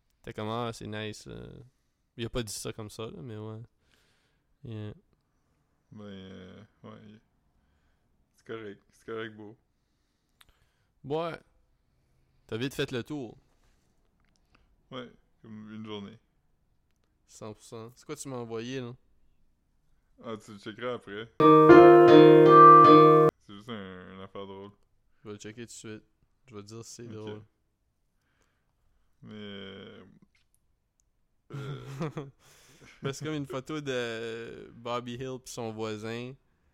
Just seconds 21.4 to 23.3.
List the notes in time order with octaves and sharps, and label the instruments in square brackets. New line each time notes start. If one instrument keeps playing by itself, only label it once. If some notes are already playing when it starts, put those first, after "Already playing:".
Already playing: [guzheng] D#3 G4
[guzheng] C4 [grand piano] F4
[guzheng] D#3
G4
D#3